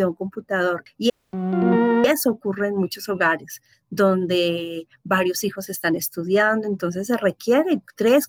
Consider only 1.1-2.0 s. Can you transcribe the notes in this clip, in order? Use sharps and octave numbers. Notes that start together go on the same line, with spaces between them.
F#3
F4
A#3
A#4